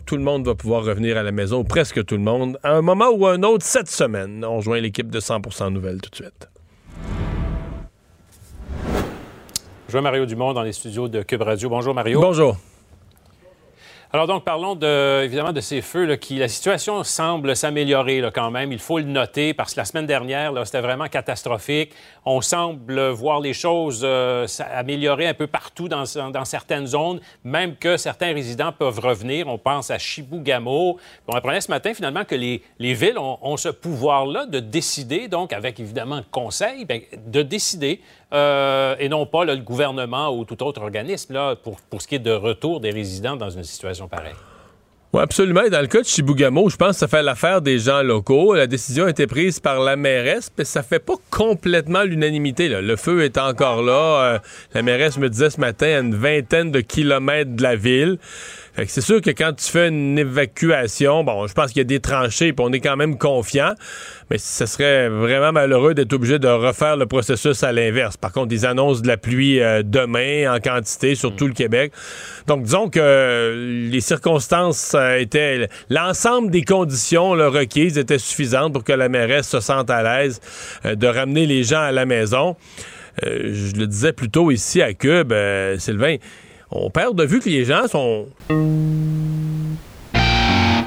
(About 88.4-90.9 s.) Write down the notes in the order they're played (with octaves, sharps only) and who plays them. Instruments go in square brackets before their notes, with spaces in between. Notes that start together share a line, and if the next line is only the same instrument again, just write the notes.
[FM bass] D#3
[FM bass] A#1 [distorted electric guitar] A#2 G5
[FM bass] F#2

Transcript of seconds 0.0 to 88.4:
tout le monde va pouvoir revenir à la maison, ou presque tout le monde, à un moment ou à un autre cette semaine. On rejoint l'équipe de 100% Nouvelles tout de suite. Je vois Mario Dumont dans les studios de Cube Radio. Bonjour Mario. Bonjour. Alors donc, parlons de, évidemment de ces feux. Là, qui, la situation semble s'améliorer quand même. Il faut le noter parce que la semaine dernière, c'était vraiment catastrophique. On semble voir les choses euh, s'améliorer un peu partout dans, dans, certaines zones, même que certains résidents peuvent revenir. On pense à Chibougamau. On apprenait ce matin finalement que les, les villes ont, ont ce pouvoir-là de décider, donc avec évidemment le conseil, bien, de décider euh, et non pas le gouvernement ou tout autre organisme là, pour, pour ce qui est de retour des résidents dans une situation pareille. Oui, absolument. Et dans le cas de Chibougamau, je pense que ça fait l'affaire des gens locaux. La décision a été prise par la mairesse, mais ça fait pas complètement l'unanimité. Le feu est encore là. Euh, la mairesse me disait ce matin à une vingtaine de kilomètres de la ville. C'est sûr que quand tu fais une évacuation, bon, je pense qu'il y a des tranchées, puis on est quand même confiant, mais ce serait vraiment malheureux d'être obligé de refaire le processus à l'inverse. Par contre, ils annoncent de la pluie euh, demain en quantité sur tout le Québec. Donc, disons que les circonstances euh, étaient... L'ensemble des conditions là, requises étaient suffisantes pour que la mairesse se sente à l'aise euh, de ramener les gens à la maison. je le disais plus tôt ici à Cube, Sylvain, on perd de vue que les gens sont